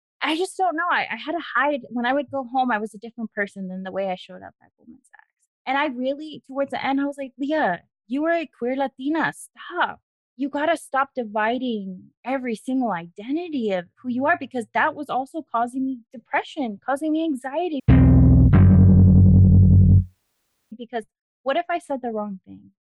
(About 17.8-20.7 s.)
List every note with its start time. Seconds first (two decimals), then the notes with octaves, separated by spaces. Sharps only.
17.88 B1 E2 C4
18.53 G1 F#2 F#3 G3